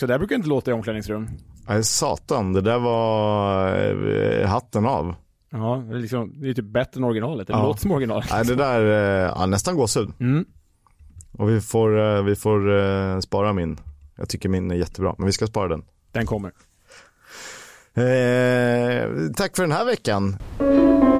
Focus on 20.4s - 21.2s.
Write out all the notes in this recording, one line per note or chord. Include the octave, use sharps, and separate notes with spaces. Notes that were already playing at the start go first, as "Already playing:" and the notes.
C#4
E4
C4